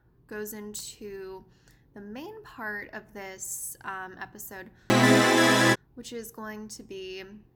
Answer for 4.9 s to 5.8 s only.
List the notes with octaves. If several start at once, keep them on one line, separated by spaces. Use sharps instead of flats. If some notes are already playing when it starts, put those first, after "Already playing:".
Already playing: B2 G#3 C4 E4 B6
A6
G#6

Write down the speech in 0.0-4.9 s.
goes into the main part of this um, episode,